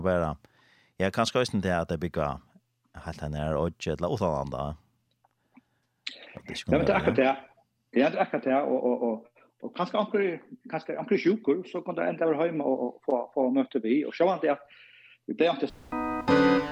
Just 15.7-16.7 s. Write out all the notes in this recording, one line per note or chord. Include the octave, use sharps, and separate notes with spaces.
B3 D#4
D3 F#3 C#4 B4 C5 D5 A5 D#6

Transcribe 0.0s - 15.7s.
bare, jeg kan skøysen det at jeg bygger helt henne her og ikke eller uten andre. Det er akkurat det. Ja, det er akkurat det, og, og, og, og kanskje anker, kanskje anker sjuker, så kan det enda være hjemme og, få, få møte vi, og så var det at Vi blir alltid